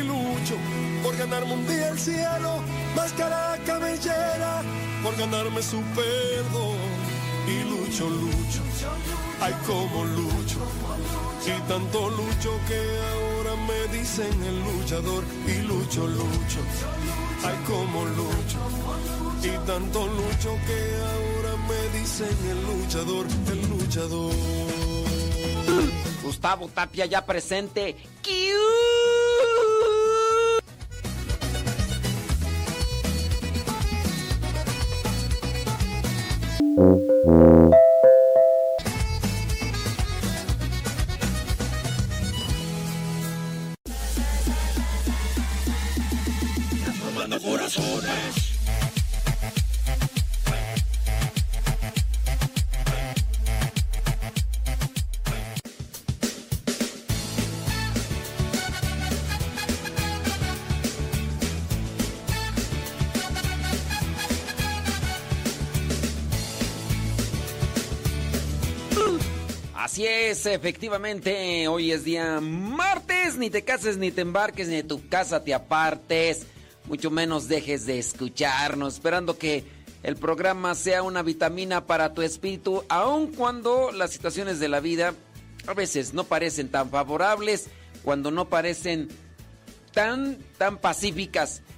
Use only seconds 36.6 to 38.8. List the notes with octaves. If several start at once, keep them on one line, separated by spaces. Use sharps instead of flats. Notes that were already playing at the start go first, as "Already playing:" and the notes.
Already playing: D4 E5
F#2 C5
C5
E2
C5
E5
C5
E5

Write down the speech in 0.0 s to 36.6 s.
lucho por ganarme un día el cielo, máscara cabellera, por ganarme su perdón. Y lucho, lucho, ay como lucho. Y tanto lucho que ahora me dicen el luchador. Y lucho, lucho, ay como lucho. Y tanto lucho que ahora me dicen el luchador, el luchador. Gustavo Tapia ya presente.